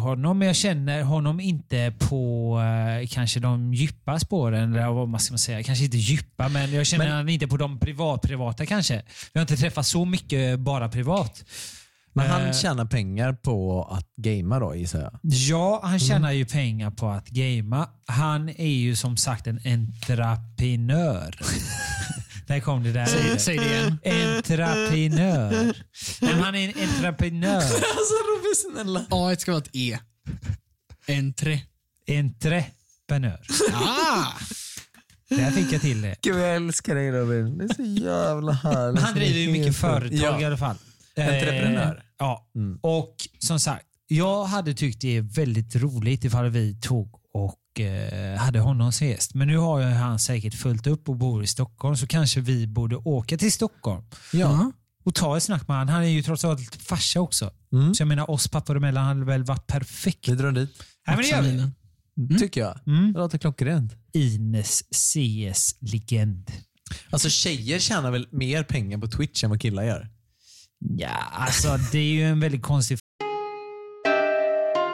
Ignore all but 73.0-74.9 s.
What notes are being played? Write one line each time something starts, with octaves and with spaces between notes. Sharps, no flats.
G#4
D4 G4 D#5 E5
F4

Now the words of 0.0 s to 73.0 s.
honom, men jag känner honom inte på eh, kanske de djupa spåren. Eller vad ska man säga? Kanske inte djupa, men jag känner Men- han inte på de privat, privata kanske. Vi har inte träffat så mycket bara privat. Men han Eh, tjänar pengar på att gamea då, gissar jag. Ja, han tjänar ju pengar på att gamea. Han är ju som sagt en entreprenör. där kom det där. Säg, säg det igen. Entreprenör. Men han är en entreprenör. Alltså Robin, snälla. A ska vara ett E. Entre. Entreprenör. Ah! Där fick jag till det. Gud, jag älskar dig Robin. Det är så jävla härligt. Men han driver ju mycket företag i alla fall. Entreprenör. Eh, ja. Och som sagt, jag hade tyckt det är väldigt roligt ifall vi tog och eh, hade honom som gäst. Men nu har ju han säkert fullt upp och bor i Stockholm, så kanske vi borde åka till Stockholm Ja. och ta ett snack med han. Han är ju trots allt farsa också. Mm. Så jag menar, oss pappor emellan hade väl varit perfekt. Vi drar dit. Nej, men det gör vi. Familjen. Tycker jag. Mm. Det låter klockrent. Ines CS-legend. Alltså tjejer tjänar väl mer pengar på Twitch än vad killar gör? Ja, alltså det är ju en väldigt konstig